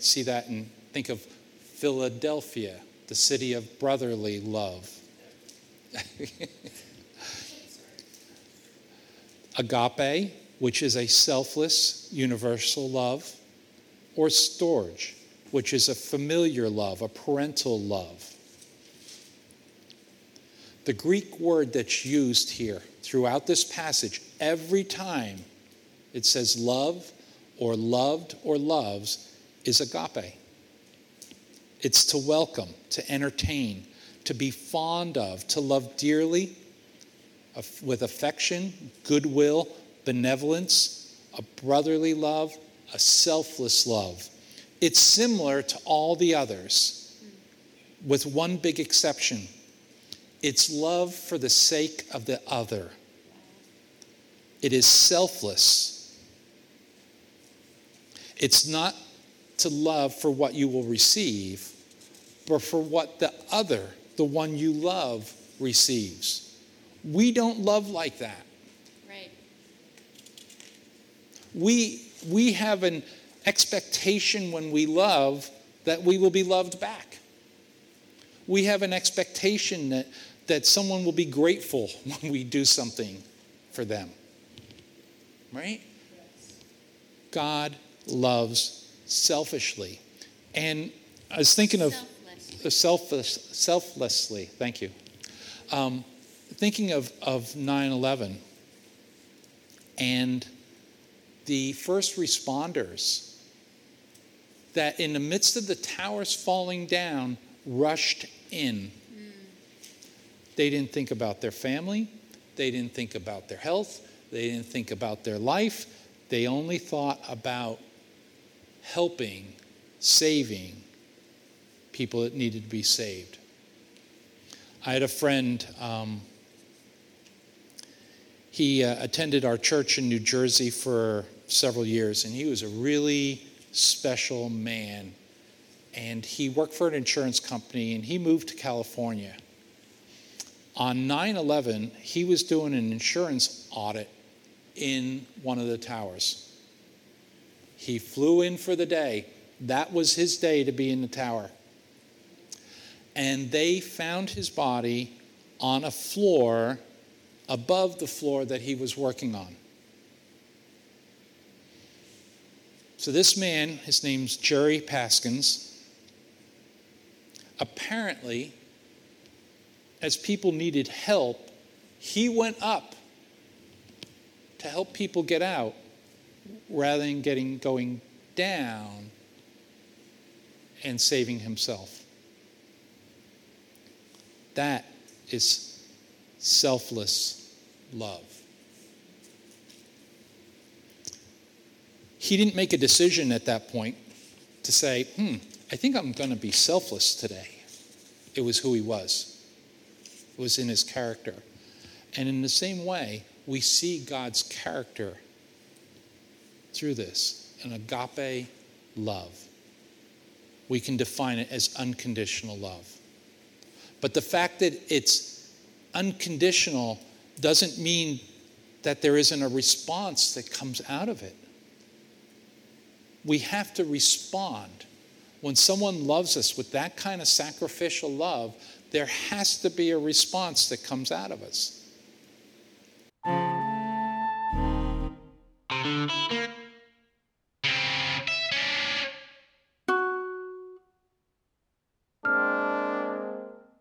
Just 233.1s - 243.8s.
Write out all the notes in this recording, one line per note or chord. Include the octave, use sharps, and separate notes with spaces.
C#3 F3 A5
A3
D#1 D#3 C4
C3
D3
E4
A#3
C#3 C4
E5
C#4 D4
F#4
G#3 A#3 C4 D4 F6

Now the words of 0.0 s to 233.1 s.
see that and think of Philadelphia, the city of brotherly love. Agape, which is a selfless, universal love. Or storge, which is a familiar love, a parental love. The Greek word that's used here throughout this passage, every time it says love or loved or loves, is agape. It's to welcome, to entertain, to be fond of, to love dearly, with affection, goodwill, benevolence, a brotherly love, a selfless love. It's similar to all the others, with one big exception it's love for the sake of the other. It is selfless. It's not to love for what you will receive, but for what the other, the one you love, receives. We don't love like that. Right. We, we have an expectation when we love that we will be loved back. We have an expectation that, that someone will be grateful when we do something for them. Right? God loves selfishly. And I was thinking of selflessly, selfless, selflessly thank you. Um, thinking of, of 9 11 and the first responders that, in the midst of the towers falling down, rushed in. Mm. They didn't think about their family, they didn't think about their health, they didn't think about their life, they only thought about helping, saving people that needed to be saved. I had a friend, um, he uh, attended our church in New Jersey for several years, and he was a really special man. And he worked for an insurance company, and he moved to California. On 9 11, he was doing an insurance audit in one of the towers. He flew in for the day. That was his day to be in the tower. And they found his body on a floor above the floor that he was working on. So, this man, his name's Jerry Paskins, apparently, as people needed help, he went up to help people get out rather than getting going down and saving himself. That is selfless love. He didn't make a decision at that point to say, hmm, I think I'm going to be selfless today. It was who he was, it was in his character. And in the same way, we see God's character through this an agape love. We can define it as unconditional love. But the fact that it's unconditional doesn't mean that there isn't a response that comes out of it. We have to respond. When someone loves us with that kind of sacrificial love, there has to be a response that comes out of us.